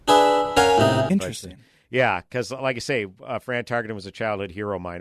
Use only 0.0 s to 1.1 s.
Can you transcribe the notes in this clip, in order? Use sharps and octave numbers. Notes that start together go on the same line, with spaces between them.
D4 G#4 B4 E5
C#4 A#4 C#5 F5 F#5 G#5
A2 C3 D#4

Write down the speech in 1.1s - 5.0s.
Interesting. But, yeah, because like I say, uh, Fran Tarkenton was a childhood hero of mine,